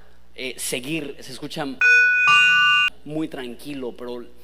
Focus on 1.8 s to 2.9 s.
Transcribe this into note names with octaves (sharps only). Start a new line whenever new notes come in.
F#6 D#7
D6 F7